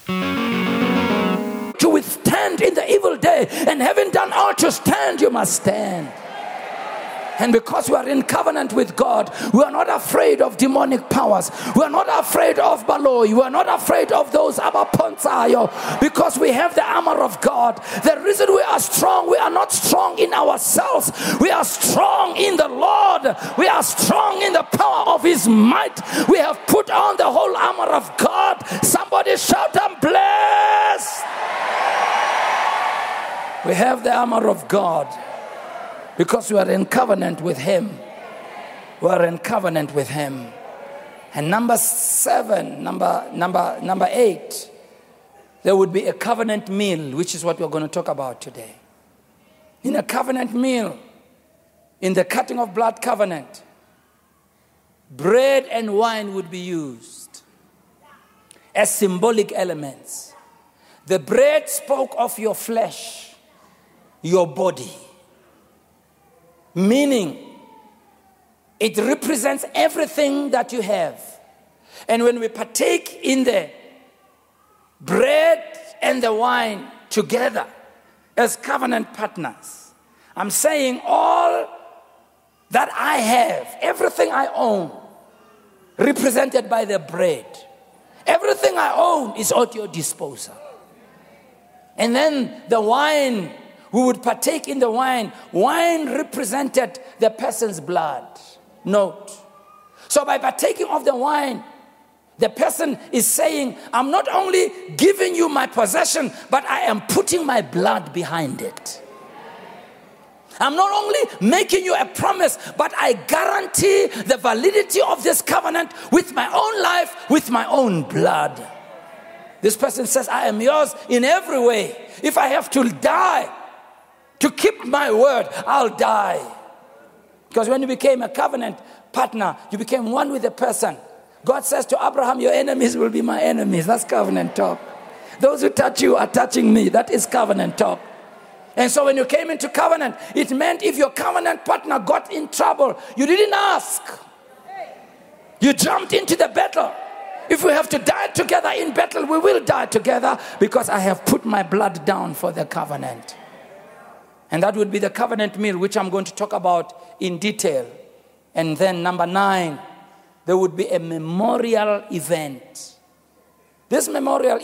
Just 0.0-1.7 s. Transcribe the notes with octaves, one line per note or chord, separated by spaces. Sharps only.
F#3
C#4
A#3
F#3
A#3 C#4
F#3 B3
A#3 C#4
F#3 G#3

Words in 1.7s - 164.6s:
to withstand in the evil day. And having done all to stand, you must stand. And because we are in covenant with God, we are not afraid of demonic powers. We are not afraid of Baloi. We are not afraid of those Abaponsayo because we have the armor of God. The reason we are strong, we are not strong in ourselves. We are strong in the Lord. We are strong in the power of His might. We have put on the whole armor of God. Somebody shout, and bless. We have the armor of God. Because we are in covenant with Him. We are in covenant with Him. And number seven, number, number, number eight, there would be a covenant meal, which is what we're going to talk about today. In a covenant meal, in the cutting of blood covenant, bread and wine would be used as symbolic elements. The bread spoke of your flesh, your body meaning it represents everything that you have. And when we partake in the bread and the wine together as covenant partners, I'm saying all that I have, everything I own, represented by the bread, everything I own is at your disposal. And then the wine we would partake in the wine. Wine represented the person's blood. Note. So by partaking of the wine, the person is saying, I'm not only giving you my possession, but I am putting my blood behind it. I'm not only making you a promise, but I guarantee the validity of this covenant with my own life, with my own blood. This person says, I am yours in every way. If I have to die, to keep my word, I'll die. Because when you became a covenant partner, you became one with the person. God says to Abraham, Your enemies will be my enemies. That's covenant talk. Those who touch you are touching me. That is covenant talk. And so when you came into covenant, it meant if your covenant partner got in trouble, you didn't ask. You jumped into the battle. If we have to die together in battle, we will die together because I have put my blood down for the covenant. And that would be the covenant meal, which I'm going to talk about in detail. And then, number nine, there would be a memorial event. This memorial